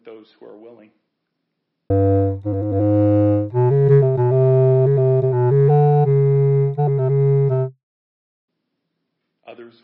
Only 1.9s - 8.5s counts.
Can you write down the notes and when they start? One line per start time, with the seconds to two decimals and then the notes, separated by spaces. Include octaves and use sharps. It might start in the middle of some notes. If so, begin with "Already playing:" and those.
Already playing: G2
2.45 G#2
2.53 G2
2.62 G#2
2.72 G2
2.80 G#2
3.53 B2
3.70 C#3
3.89 C#3
4.02 C3
4.17 B2
4.31 C3
4.86 C#3
4.97 C3
5.22 C3
5.33 B2
5.51 C#3
5.69 D3
6.05 C#3
6.78 D3
6.88 C#3
6.98 C3
7.09 C#3
7.50 C3